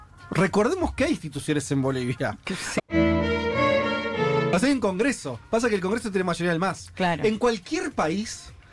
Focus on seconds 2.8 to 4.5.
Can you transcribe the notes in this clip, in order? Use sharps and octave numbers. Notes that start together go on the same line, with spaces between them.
E2 E3 A3 D4 E4
A#4
A#2 A3 D4 C#5
A#4
C#3 E3 A#3 A4